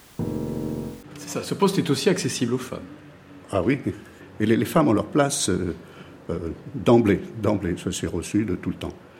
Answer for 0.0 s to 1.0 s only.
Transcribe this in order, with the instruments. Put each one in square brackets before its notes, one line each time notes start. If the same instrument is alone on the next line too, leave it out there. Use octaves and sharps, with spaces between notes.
[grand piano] F1 [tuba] D#2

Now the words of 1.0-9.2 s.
C'est ça, ce poste est aussi accessible aux femmes. Ah oui, et les, les femmes ont leur place euh, d'emblée, d'emblée, ça s'est reçu de tout le temps.